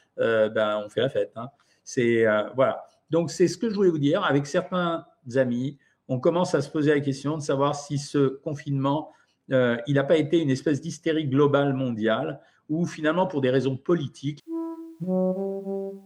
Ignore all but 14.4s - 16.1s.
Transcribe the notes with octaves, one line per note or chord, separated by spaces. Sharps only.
E4
E3
F#3
G3
G3